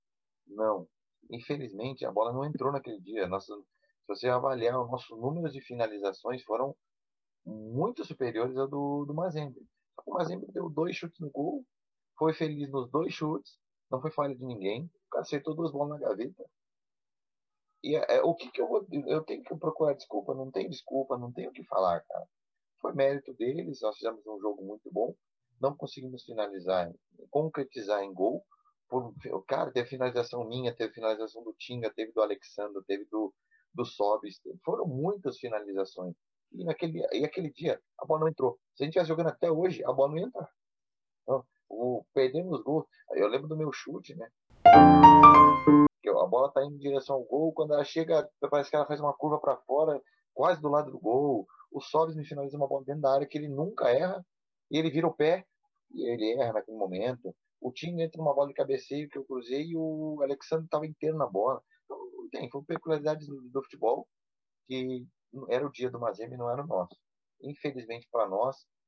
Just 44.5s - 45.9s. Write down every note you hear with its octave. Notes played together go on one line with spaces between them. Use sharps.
F5
F2 D3 G5
A#5
D6
C6
D3